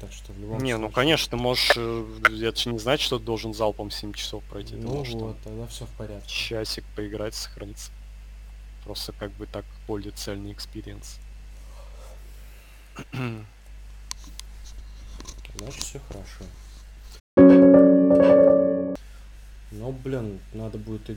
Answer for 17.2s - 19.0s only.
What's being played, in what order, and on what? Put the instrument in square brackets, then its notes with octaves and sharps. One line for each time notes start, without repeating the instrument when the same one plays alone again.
[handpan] F#3 C#4 F#4 [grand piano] C#5
[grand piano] C#5
C#5
D5
D5
C#5
D5
C#5
D5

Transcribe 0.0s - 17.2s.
так что в любом Не, ну, случае... ну конечно, ты можешь, это же не значит, что ты должен залпом 7 часов пройти. Ну можешь, вот, тогда все в порядке. Часик поиграть, сохраниться. Просто как бы так более цельный experience. Значит, все хорошо.